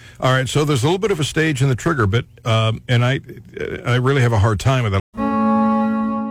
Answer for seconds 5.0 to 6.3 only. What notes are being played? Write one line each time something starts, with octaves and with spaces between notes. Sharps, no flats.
A3 C#4